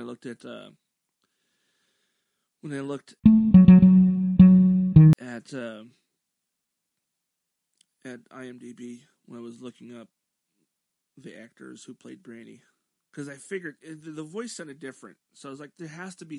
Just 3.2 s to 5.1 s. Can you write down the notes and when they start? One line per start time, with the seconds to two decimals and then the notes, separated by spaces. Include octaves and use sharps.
3.26 A3
3.54 F#3
3.68 F#3
3.82 F#3
4.39 F#3
4.96 D#3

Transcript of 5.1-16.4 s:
at uh, at IMDb when I was looking up the actors who played Brainy, because I figured it, the voice sounded different, so I was like, there has to be